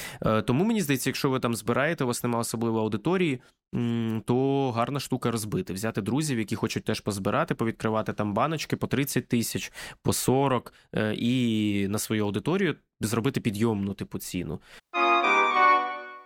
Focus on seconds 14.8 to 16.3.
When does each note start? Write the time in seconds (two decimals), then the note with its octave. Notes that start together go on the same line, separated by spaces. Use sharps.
14.94 A#3 C#4 F4 D#6
15.22 G#3 B3 D#4 G4 D6
15.50 B3 D4 F#4 C#6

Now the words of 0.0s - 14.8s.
Е, тому мені здається, якщо ви там збираєте, у вас немає особливої аудиторії. То гарна штука розбити, взяти друзів, які хочуть теж позбирати, повідкривати там баночки по 30 тисяч, по 40 е, і на свою аудиторію зробити підйомну типу ціну.